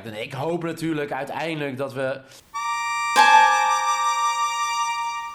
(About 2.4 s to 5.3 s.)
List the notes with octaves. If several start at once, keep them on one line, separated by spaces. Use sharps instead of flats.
A#5 D6
C5 G#5 A5